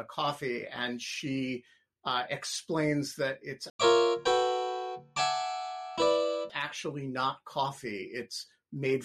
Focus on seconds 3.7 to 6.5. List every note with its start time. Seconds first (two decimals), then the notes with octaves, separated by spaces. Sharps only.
3.80 F4 A#4 C#5 E5 D6
4.26 F#4 A4 B4 G5
5.16 E5 F#5 G#5 A5 D6
5.98 E4 B4 D5